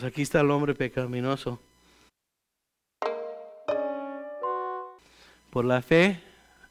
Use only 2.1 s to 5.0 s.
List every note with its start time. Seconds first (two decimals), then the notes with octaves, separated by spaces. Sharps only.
3.02 G#3 A#3 D#5
3.68 C#4 D4 G#4 D5 D#5
4.42 F#4 B4 C6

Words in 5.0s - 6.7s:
Por la fe